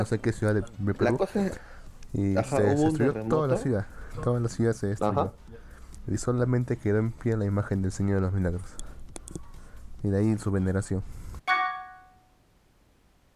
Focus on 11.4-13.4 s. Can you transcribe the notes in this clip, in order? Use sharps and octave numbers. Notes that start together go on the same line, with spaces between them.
F#5 C#6 D6 F#6 G#6 A#6